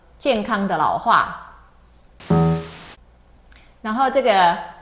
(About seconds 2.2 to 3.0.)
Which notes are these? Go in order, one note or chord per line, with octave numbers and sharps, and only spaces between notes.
E2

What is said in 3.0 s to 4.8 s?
然后这个